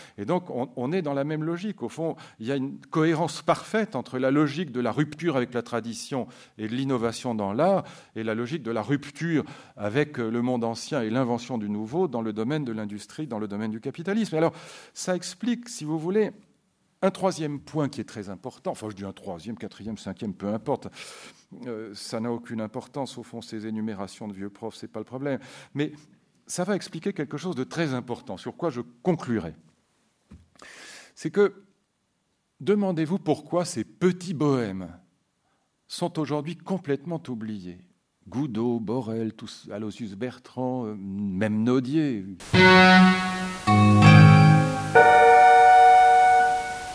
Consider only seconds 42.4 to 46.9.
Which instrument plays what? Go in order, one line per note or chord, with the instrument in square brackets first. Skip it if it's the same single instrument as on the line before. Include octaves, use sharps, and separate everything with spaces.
[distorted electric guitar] F#3
[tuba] G#2 [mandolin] F#4
[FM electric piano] A#2 D#3 [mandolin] C4 C#4 G5
[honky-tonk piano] A#4 D5 [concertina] F#5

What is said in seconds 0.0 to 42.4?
Et donc, on, est dans la même logique. Au fond, il y a une cohérence parfaite entre la logique de la rupture avec la tradition et de l'innovation dans l'art, et la logique de la rupture avec le monde ancien et l'invention du nouveau dans le domaine de l'industrie, dans le domaine du capitalisme. alors, ça explique, si vous voulez, un troisième point qui est très important, enfin je dis un troisième, quatrième, cinquième, peu importe, euh, ça n'a aucune importance au fond, ces énumérations de vieux profs, ce n'est pas le problème, mais ça va expliquer quelque chose de très important, sur quoi je conclurai. C'est que, demandez-vous pourquoi ces petits bohèmes sont aujourd'hui complètement oubliés. Goudot, Borel, tous, Aloysius Bertrand, euh, même Naudier,